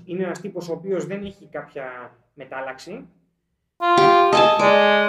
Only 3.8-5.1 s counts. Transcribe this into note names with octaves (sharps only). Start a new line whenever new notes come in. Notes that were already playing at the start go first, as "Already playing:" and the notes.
F4
G4
A4 D#5 G#5 A5
G#3 D5